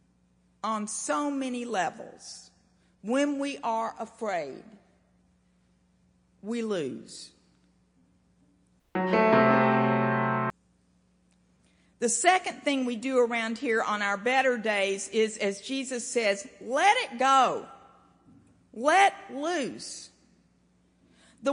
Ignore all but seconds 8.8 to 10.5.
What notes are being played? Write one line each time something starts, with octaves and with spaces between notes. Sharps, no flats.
F#3
A3
C3
C4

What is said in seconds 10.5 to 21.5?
The second thing we do around here on our better days is, as Jesus says, let it go. Let loose. The